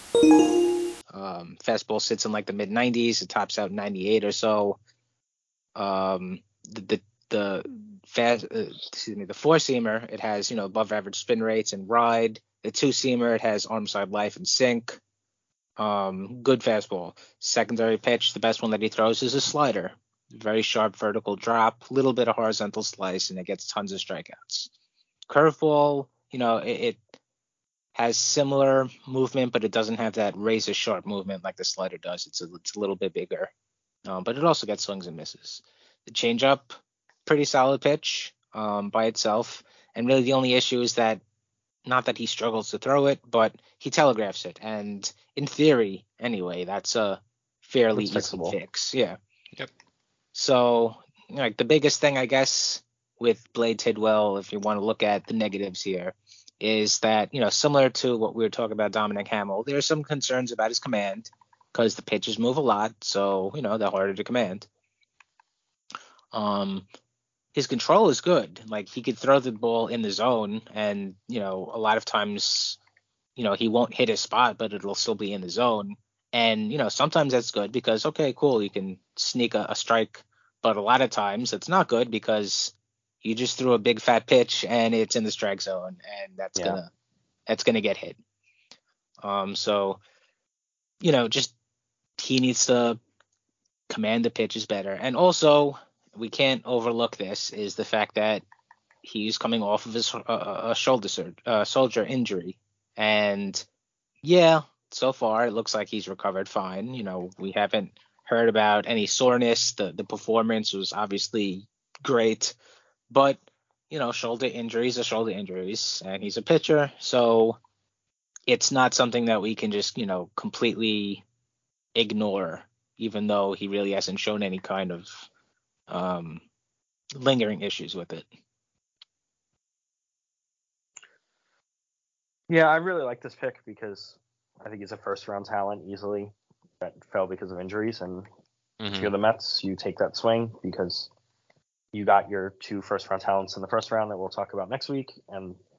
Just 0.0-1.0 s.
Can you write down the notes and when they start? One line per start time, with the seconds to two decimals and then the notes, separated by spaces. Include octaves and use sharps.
0.15 A#4
0.23 D#4
0.31 G#5
0.39 F4